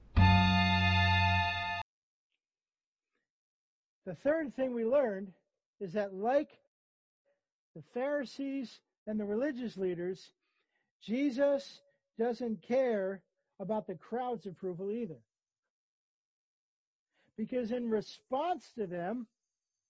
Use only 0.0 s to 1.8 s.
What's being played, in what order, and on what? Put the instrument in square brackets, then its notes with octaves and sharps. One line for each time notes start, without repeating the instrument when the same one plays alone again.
[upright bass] F#2 [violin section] F5 A5 D#6